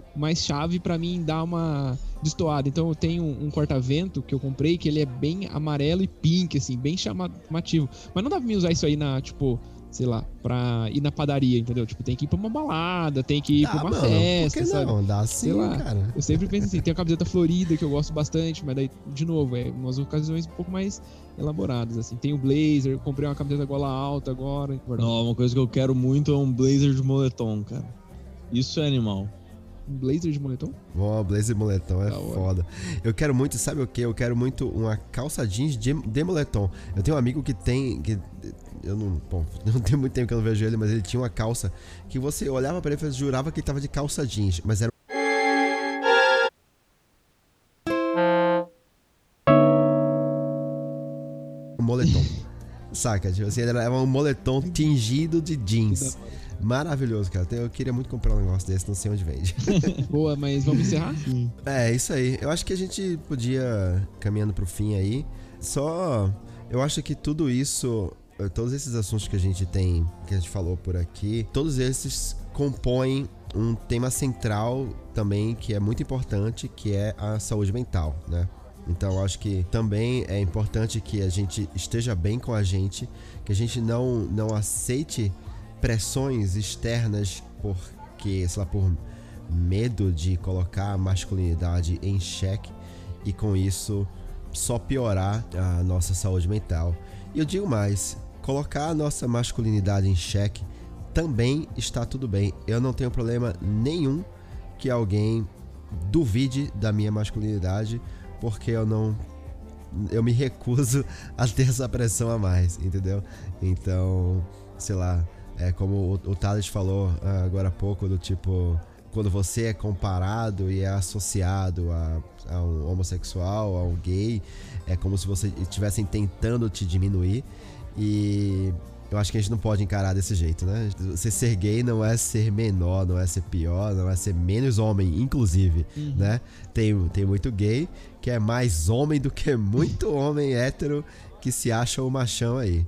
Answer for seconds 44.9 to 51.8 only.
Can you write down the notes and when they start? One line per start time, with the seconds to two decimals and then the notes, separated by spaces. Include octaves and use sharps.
45.13 C#4 G4 A4 G#6 C7
46.03 G4 A#4 C5 A5 F6 G#6
47.87 E4 C5
48.16 F3
49.47 D3 B3 D#4 C#5 E5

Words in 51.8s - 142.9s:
um moletom. Saca? Tipo assim, era um moletom tingido de jeans. Maravilhoso, cara. Eu queria muito comprar um negócio desse, não sei onde vende. Boa, mas vamos encerrar? É, isso aí. Eu acho que a gente podia, caminhando pro fim aí, só. Eu acho que tudo isso, eh, todos esses assuntos que a gente tem, que a gente falou por aqui, todos esses compõem um tema central também que é muito importante, que é a saúde mental, né? Então acho que também é importante que a gente esteja bem com a gente, que a gente não, não aceite pressões externas porque, sei lá, por medo de colocar a masculinidade em xeque e com isso só piorar a nossa saúde mental. E eu digo mais, colocar a nossa masculinidade em xeque também está tudo bem. Eu não tenho problema nenhum que alguém duvide da minha masculinidade, porque eu não eu me recuso a ter essa pressão a mais, entendeu? Então, sei lá, é como o, o Thales falou ah, agora há pouco, do tipo, quando você é comparado e é associado a, a um homossexual, a um gay, é como se você estivessem tentando te diminuir. E eu acho que a gente não pode encarar desse jeito, né? Você ser gay não é ser menor, não é ser pior, não é ser menos homem, inclusive, né? Tem, tem muito gay que é mais homem do que muito homem hétero que se acha o machão aí.